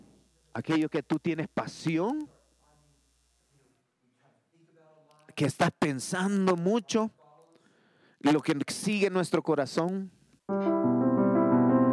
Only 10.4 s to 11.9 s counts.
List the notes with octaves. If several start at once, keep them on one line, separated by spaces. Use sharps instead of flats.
G3
E4
B2
C4
G3
E4
B2
C4